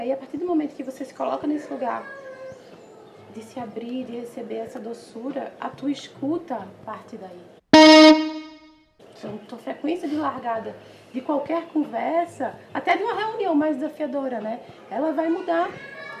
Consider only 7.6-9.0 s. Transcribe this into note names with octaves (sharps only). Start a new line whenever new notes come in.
D#4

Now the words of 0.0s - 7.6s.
E a partir do momento que você se coloca nesse lugar, de se abrir, de receber essa doçura, a tua escuta parte daí.